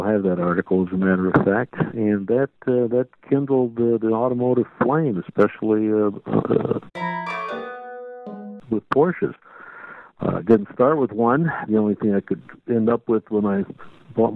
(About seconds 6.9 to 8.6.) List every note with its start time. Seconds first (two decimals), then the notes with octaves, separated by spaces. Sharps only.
6.95 F3 E4 A#5
7.26 A3 C#5 D6
7.48 A#3 B3 G4 D5
8.27 G#3